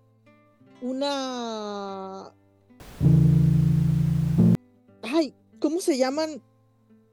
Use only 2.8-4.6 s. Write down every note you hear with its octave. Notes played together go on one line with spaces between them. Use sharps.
D#2 C#3 E3
A#2 F3 A3